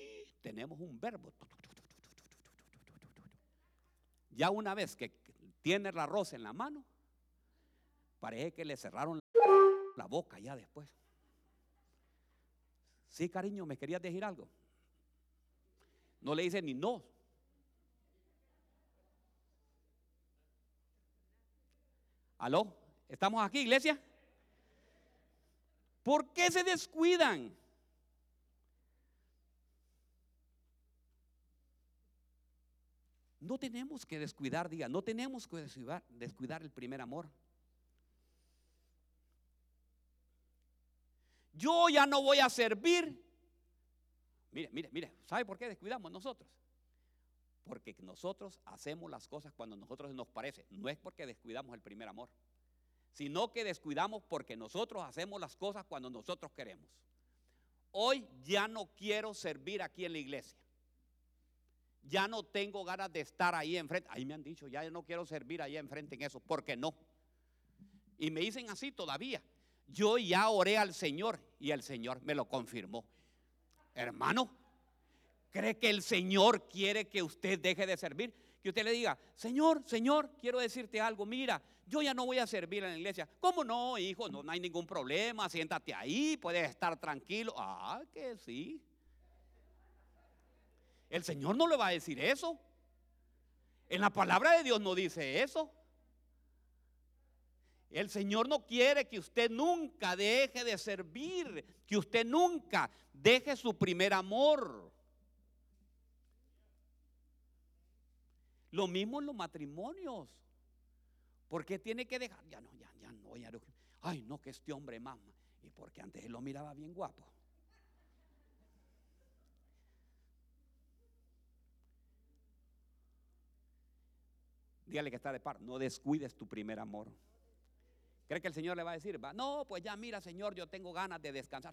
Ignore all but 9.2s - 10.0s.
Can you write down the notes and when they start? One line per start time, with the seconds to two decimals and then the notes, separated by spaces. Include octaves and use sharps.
9.35 A#4
9.41 G#5
9.47 G4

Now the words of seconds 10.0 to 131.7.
la boca ya después. Sí, cariño, ¿me querías decir algo? No le dice ni no. ¿Aló? ¿Estamos aquí, iglesia? ¿Por qué se descuidan? No tenemos que descuidar, diga, no tenemos que descuidar, descuidar el primer amor. Yo ya no voy a servir. Mire, mire, mire, ¿sabe por qué descuidamos nosotros? Porque nosotros hacemos las cosas cuando nosotros nos parece. No es porque descuidamos el primer amor, sino que descuidamos porque nosotros hacemos las cosas cuando nosotros queremos. Hoy ya no quiero servir aquí en la iglesia. Ya no tengo ganas de estar ahí enfrente. Ahí me han dicho, ya no quiero servir ahí enfrente en eso, porque no. Y me dicen así todavía. Yo ya oré al Señor y el Señor me lo confirmó. Hermano, ¿cree que el Señor quiere que usted deje de servir? Que usted le diga, Señor, Señor, quiero decirte algo. Mira, yo ya no voy a servir en la iglesia. ¿Cómo no, hijo? No, no hay ningún problema. Siéntate ahí, puedes estar tranquilo. Ah, que sí. El Señor no le va a decir eso. En la palabra de Dios no dice eso. El Señor no quiere que usted nunca deje de servir, que usted nunca deje su primer amor. Lo mismo en los matrimonios. ¿Por qué tiene que dejar? Ya no, ya, ya no, ya no. Ay, no, que este hombre mama. Y porque antes él lo miraba bien guapo. Dígale que está de par. No descuides tu primer amor. ¿Cree que el Señor le va a decir? no, pues ya mira, Señor, yo tengo ganas de descansar.